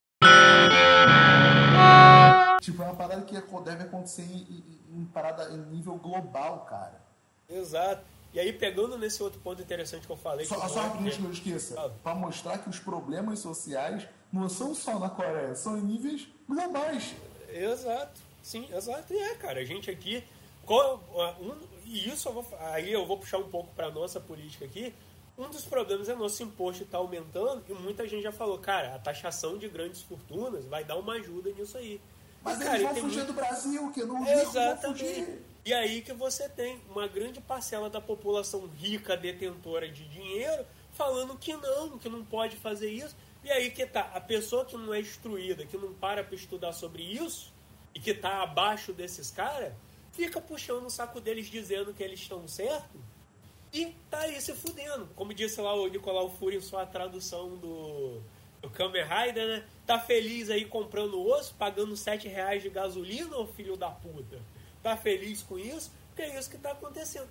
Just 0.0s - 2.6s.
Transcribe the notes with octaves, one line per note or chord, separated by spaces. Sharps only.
F3 G3 E6 F#6
C4 A4
C#2 E3
F#4